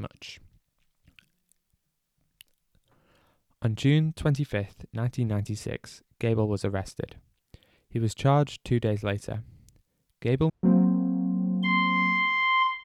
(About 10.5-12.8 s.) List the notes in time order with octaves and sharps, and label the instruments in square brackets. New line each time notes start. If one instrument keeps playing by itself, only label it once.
[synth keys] F#3 A#3 C4
[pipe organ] C6